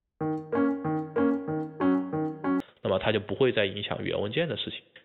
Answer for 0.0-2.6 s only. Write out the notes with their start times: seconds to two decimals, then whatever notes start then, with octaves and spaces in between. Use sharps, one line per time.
0.21 D#3
0.52 A#3 C#4
0.85 D#3
1.16 A#3 C#4
1.48 D#3
1.80 F#3 C#4
2.13 D#3
2.44 F#3 C#4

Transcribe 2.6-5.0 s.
那么它就不会再影响原文件的事情。